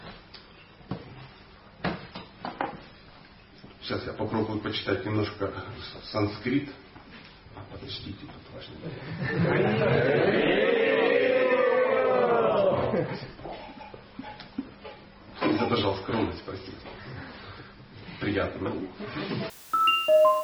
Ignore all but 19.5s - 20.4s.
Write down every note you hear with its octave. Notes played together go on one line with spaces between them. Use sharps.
E6
F7
D#5
C6